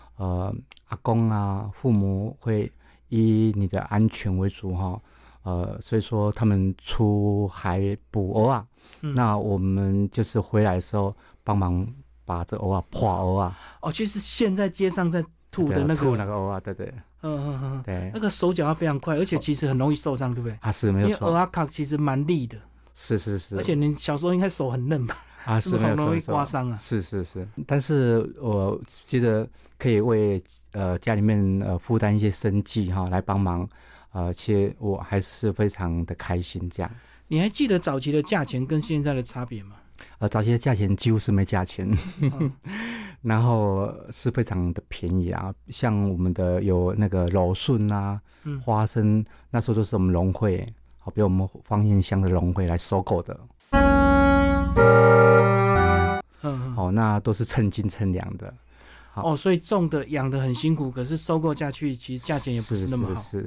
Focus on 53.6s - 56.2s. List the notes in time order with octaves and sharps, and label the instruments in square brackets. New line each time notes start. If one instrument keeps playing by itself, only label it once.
[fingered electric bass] E1 B1 A#3 [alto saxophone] C#4
[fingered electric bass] A#2 [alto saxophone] G3 [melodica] C#4 A#4
[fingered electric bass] F2 [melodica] F#5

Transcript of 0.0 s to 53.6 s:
呃，阿公啊，父母会以你的安全为主哈。呃，所以说他们出海捕鹅啊，那我们就是回来的时候帮忙把这鹅啊破鹅啊。哦，其实现在街上在吐的那个吐那个鹅啊，对对。嗯嗯嗯，对，那个手脚要非常快，而且其实很容易受伤，对不对？啊，是没有错。因为鹅阿卡其实蛮利的，是是是。而且你小时候应该手很嫩吧？啊，是很容易刮伤啊。是是是，但是我觉得可以为呃家里面呃负担一些生计哈，来帮忙，而且我还是非常的开心这样。你还记得早期的价钱跟现在的差别吗？呃，早期的价钱几乎是没价钱。然后是非常的便宜啊，像我们的有那个柔顺啊，花生，那时候都是我们农会，好，比我们方燕乡的农会来收购的，